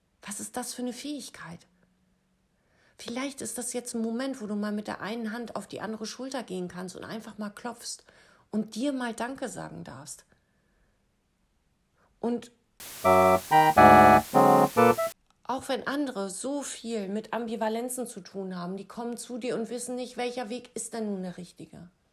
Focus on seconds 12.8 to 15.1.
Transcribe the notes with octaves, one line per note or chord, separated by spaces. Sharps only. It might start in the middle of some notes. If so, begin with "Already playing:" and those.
F#2 F#3 E5 D6
D#3 G5 A#5 B5
D2 G#2 D5 E5 F#5 G#5
D3 F#3 G#3 C4
A#2 A#3 A4 B4 A5 D6
E5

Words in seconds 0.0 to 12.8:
Was ist das für eine Fähigkeit? Vielleicht ist das jetzt ein Moment, wo du mal mit der einen Hand auf die andere Schulter gehen kannst und einfach mal klopfst und dir mal Danke sagen darfst. Und